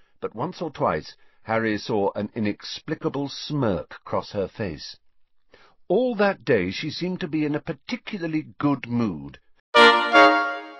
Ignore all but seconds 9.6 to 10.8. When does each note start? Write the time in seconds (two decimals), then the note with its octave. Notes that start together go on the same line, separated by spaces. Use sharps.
9.75 A#3 D4 F4 A#4 D5
10.13 D#4 G#4 C#5 F5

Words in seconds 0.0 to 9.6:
but once or twice Harry saw an inexplicable smirk cross her face. All that day she seemed to be in a particularly good mood,